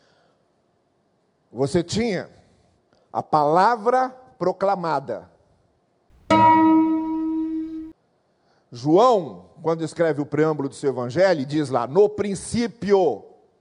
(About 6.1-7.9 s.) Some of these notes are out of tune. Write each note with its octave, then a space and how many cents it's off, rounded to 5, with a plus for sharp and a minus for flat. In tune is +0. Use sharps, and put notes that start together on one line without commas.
D#4 +45